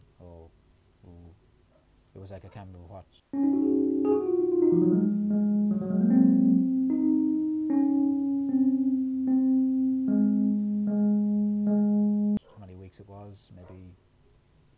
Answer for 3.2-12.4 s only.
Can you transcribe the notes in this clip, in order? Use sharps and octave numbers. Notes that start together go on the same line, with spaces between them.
C#4
D#4
F#4
G#4
G#4
F#4
F4
D#4
F4
D#4
F3
F#3
G#3
G#3
F#3
F#3
G#3
A#3
C4
D#4
C#4
C4
C4
G#3
G#3
G#3